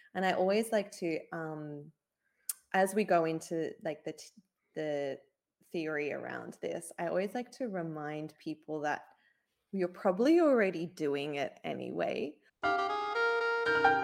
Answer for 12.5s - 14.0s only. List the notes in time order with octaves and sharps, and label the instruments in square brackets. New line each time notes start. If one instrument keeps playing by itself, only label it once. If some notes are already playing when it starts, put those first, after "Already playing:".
[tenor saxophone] G4 [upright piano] F5 F6
[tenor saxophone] G4
G#4
A#4
A#4
[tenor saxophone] A#4 [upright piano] G6
[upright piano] F6
G5 G6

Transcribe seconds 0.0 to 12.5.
And I always like to um as we go into like the the theory around this, I always like to remind people that you're probably already doing it anyway.